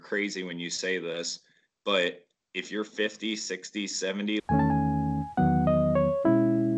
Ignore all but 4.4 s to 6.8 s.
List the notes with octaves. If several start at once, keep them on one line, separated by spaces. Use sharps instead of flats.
E2 D#3 A3 C#4 G#5
A5
G#5
E2 D#3 F#3 B3 F#5
D#5
C#5
B2 G#3 C#4 E4